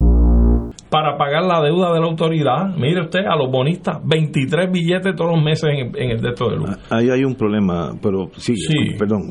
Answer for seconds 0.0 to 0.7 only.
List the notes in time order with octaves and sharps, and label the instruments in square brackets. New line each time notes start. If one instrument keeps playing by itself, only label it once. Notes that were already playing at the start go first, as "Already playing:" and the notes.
[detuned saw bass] A#1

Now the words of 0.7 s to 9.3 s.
para pagar la deuda de la autoridad. Mire usted, a los bonistas, 23 billetes todos los meses en, en el texto de luz. Ahí hay un problema, pero sí, Sí, perdón.